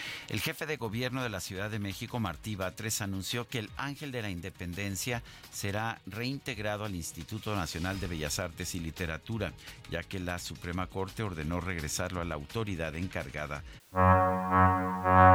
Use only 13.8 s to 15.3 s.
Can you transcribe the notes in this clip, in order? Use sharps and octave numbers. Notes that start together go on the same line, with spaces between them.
F#2 F#3
F#2 F#3
F#2 F#3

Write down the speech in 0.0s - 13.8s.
El jefe de gobierno de la Ciudad de México, Martí Batres, anunció que el Ángel de la Independencia será reintegrado al Instituto Nacional de Bellas Artes y Literatura, ya que la Suprema Corte ordenó regresarlo a la autoridad encargada